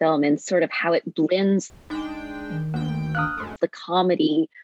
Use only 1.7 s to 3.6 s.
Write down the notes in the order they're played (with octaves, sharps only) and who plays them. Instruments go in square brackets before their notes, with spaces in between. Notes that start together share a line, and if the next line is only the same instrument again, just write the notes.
[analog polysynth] G#3 D4 G5 [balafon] D#4
[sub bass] D#3
[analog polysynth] D2 G5 [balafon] A#3
[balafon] D4 F5 [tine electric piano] D#6 F6 F#6
[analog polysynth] F#2 G#3 A3